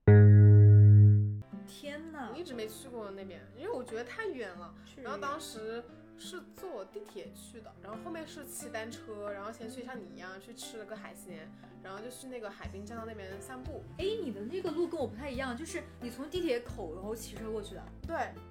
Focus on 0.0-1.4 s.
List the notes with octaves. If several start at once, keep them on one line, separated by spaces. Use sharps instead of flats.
G#2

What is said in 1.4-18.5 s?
天哪我！一直没去过那边，因为我觉得太远了。去然后当时是坐地铁去的，然后后面是骑单车，然后先去像你一样去吃了个海鲜，然后就去那个海滨栈道那边散步。哎，你的那个路跟我不太一样，就是你从地铁口然后骑车过去的，对，